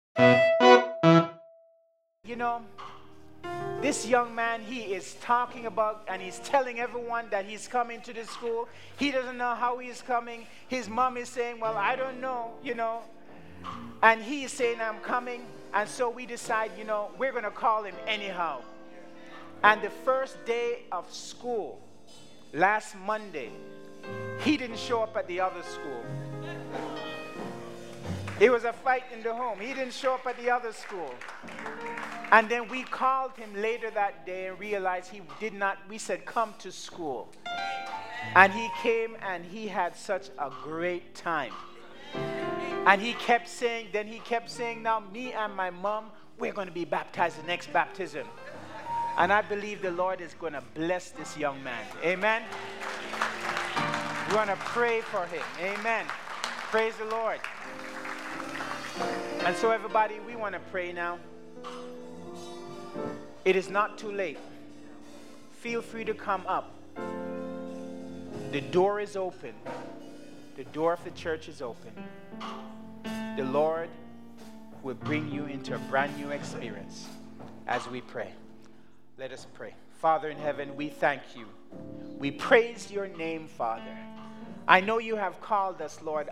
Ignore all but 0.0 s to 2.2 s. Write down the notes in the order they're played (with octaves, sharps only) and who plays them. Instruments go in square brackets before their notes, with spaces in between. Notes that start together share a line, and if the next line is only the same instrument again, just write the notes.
[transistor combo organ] B2 [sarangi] E5
[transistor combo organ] B3 F#4 B4
E3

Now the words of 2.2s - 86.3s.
you know, this young man, he is talking about and he's telling everyone that he's coming to the school. He doesn't know how he's coming. His mom is saying, Well, I don't know, you know. And he is saying, I'm coming. And so we decide, you know, we're going to call him anyhow. And the first day of school, last Monday, he didn't show up at the other school. It was a fight in the home. He didn't show up at the other school. And then we called him later that day and realized he did not, we said, come to school. And he came and he had such a great time. And he kept saying, then he kept saying, now me and my mom, we're going to be baptized the next baptism. And I believe the Lord is going to bless this young man. Amen. We want to pray for him. Amen. Praise the Lord. And so, everybody, we want to pray now. It is not too late. Feel free to come up. The door is open. The door of the church is open. The Lord will bring you into a brand new experience as we pray. Let us pray. Father in heaven, we thank you. We praise your name, Father. I know you have called us, Lord,